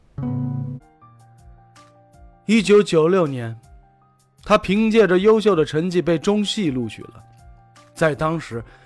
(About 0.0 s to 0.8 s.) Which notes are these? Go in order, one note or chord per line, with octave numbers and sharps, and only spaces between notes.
A2 C#3 B3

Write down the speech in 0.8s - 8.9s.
一九九六年，她凭借着优秀的成绩被中戏录取了。在当时，